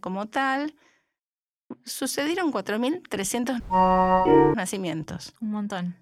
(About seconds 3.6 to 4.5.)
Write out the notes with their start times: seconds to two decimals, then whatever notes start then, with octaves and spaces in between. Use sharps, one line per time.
3.70 F#3 A#5
4.25 D3 D4 E4 F#4 A#4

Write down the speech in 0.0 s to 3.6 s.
como tal, sucedieron 4.300